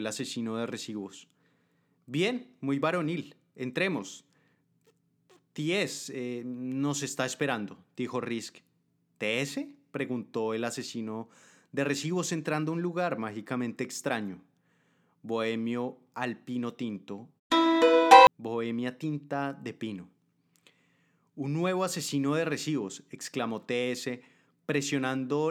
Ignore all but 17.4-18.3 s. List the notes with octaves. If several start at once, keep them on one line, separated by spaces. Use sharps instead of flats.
E4
B4
C5 G5 B5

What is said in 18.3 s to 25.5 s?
bohemia tinta de pino. Un nuevo asesino de recibos, exclamó TS, presionando